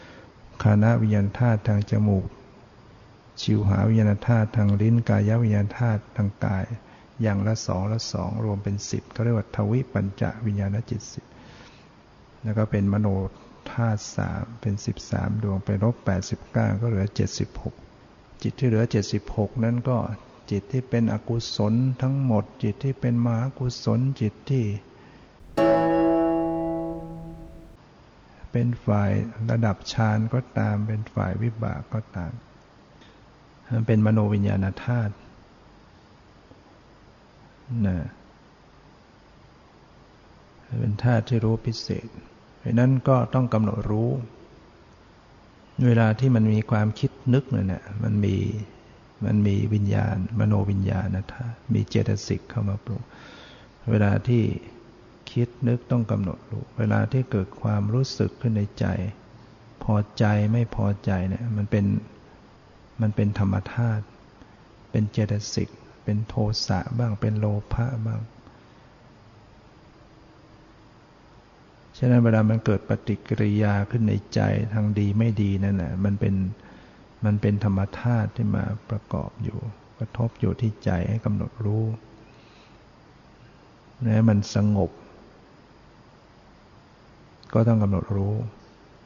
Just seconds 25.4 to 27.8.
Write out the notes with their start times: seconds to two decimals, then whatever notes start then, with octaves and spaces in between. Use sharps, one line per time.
25.57 E3 E4 C#5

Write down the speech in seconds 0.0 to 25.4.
คานาวิญญาณธาตุทางจมูกชิวหาวิญญาณธาตุทางลิ้นกายวิญญาณธาตุทางกายอย่างละสองละสองรวมเป็นสิบเขาเรียกว่าทวิปัญจวิญญาณจิตสิบแล้วก็เป็นมโนธาตุสามเป็นสิบสามดวงไปลบแปดสิบเก้าก็เหลือเจ็ดสิบหกจิตที่เหลือเจ็ดสิบหกนั้นก็จิตที่เป็นอกุศลทั้งหมด จิตที่เป็นมหากุศลจิตที่